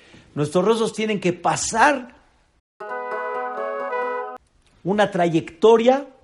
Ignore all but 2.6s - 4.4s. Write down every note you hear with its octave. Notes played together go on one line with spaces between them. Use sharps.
G#3
B3 B4
G#3
B3
G#3 C#5
B3
B4
B3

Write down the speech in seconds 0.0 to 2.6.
Nuestros rezos tienen que pasar